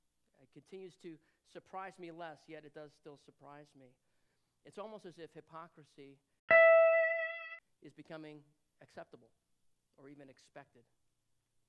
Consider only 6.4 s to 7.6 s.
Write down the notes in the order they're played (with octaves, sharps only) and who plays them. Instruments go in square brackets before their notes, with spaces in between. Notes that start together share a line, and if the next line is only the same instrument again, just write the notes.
[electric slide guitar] E5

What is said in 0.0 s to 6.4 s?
It continues to surprise me less, yet it does still surprise me. It's almost as if hypocrisy